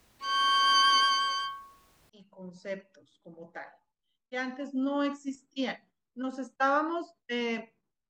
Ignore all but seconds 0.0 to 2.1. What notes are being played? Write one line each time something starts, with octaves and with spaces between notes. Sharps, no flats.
C#6 G6